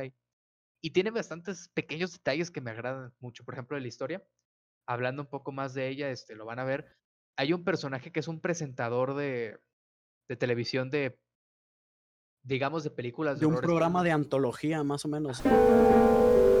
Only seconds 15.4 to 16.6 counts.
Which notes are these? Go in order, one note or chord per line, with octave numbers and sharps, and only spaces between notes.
C4
A3 B3 G5
A#3 D#5
A3
G5
G#3 A#3
C5
B4
G4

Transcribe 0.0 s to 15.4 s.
Y y tiene bastantes pequeños detalles que me agradan mucho. Por ejemplo, de la historia, hablando un poco más de ella, este, lo van a ver. Hay un personaje que es un presentador de, de televisión de, digamos, de películas de, de un programa de antología, más o menos.